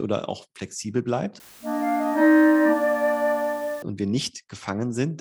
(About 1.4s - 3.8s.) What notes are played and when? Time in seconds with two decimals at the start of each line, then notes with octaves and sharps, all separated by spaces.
1.64 A#3 D4 D#5
1.81 F5
1.98 D#5
2.15 C4 D#4 D5
2.66 A#3 D4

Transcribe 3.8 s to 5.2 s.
und wir nicht gefangen sind